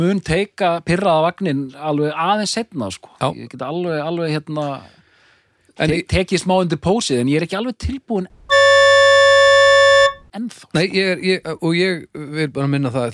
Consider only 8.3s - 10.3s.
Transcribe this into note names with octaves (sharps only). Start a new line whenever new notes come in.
C#5 A6